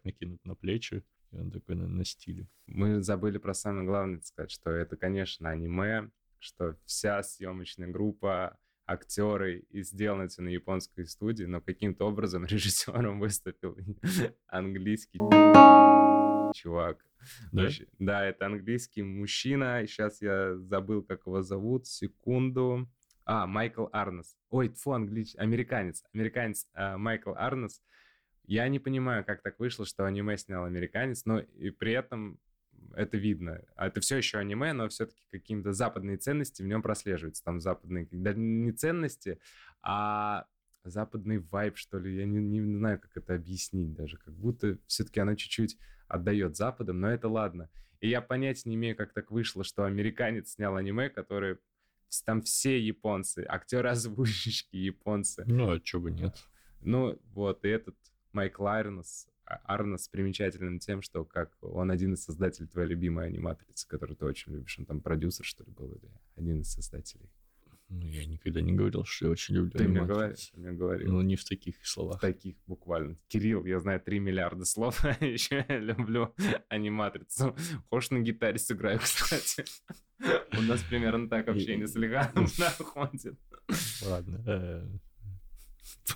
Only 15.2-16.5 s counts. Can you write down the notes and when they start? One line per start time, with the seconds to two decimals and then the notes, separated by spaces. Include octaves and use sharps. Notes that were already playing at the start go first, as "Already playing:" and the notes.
Already playing: A2 G#3
15.32 D#4
15.54 C#4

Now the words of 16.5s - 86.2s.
чувак. Да? Да, это английский мужчина. Сейчас я забыл, как его зовут. Секунду. А, Майкл Арнес. Ой, фу, англич... американец. Американец а, Майкл Арнес. Я не понимаю, как так вышло, что аниме снял американец, но и при этом это видно. А это все еще аниме, но все-таки какие-то западные ценности в нем прослеживаются. Там западные, да, не ценности, а западный вайб, что ли. Я не, не знаю, как это объяснить даже. Как будто все-таки оно чуть-чуть отдает западом, но это ладно. И я понять не имею, как так вышло, что американец снял аниме, которое там все японцы, актеры-озвучки японцы. Ну, а чего бы нет. Ну, вот, и этот Майкл Айрнс, а, Арнос примечателен тем, что как он один из создателей твоей любимой аниматрицы, которую ты очень любишь. Он там продюсер, что ли, был, или один из создателей? Ну, я никогда не говорил, что я очень люблю Ты мне говорил, мне говорил. Ну, не в таких словах. В таких, буквально. Кирилл, я знаю 3 миллиарда слов, а еще я люблю аниматрицу. Хочешь на гитаре сыграю, кстати? У нас примерно так общение с Леганом находит. Ладно.